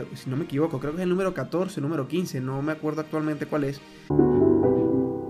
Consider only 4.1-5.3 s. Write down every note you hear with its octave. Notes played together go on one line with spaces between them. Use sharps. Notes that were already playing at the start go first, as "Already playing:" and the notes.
Already playing: D2
B3 F#4
G2
E4 G4
B3
C2 G4 B4
E3
C3